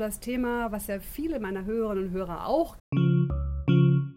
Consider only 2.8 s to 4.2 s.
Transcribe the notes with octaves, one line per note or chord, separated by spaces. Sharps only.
C#3 F3
C#2
C#3 F3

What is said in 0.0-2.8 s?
das Thema, was ja viele meiner Hörerinnen und Hörer auch